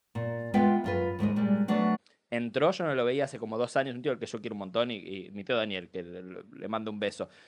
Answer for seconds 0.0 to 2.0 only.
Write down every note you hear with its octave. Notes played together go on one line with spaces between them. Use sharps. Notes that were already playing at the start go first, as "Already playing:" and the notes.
A#2
G#3 B3 F4 B4 E5 G5
F#2 F4 B4
D#2 G#2 G#3 D#5
A#2 G3 G#3
F#3 A3 B3 D4 F#4